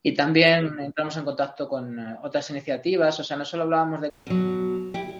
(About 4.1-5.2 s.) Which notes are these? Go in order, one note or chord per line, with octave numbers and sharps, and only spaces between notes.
B2 F#3
E4 G4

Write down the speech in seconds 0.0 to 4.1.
Y también entramos en contacto con eh, otras iniciativas, o sea, no solo hablábamos de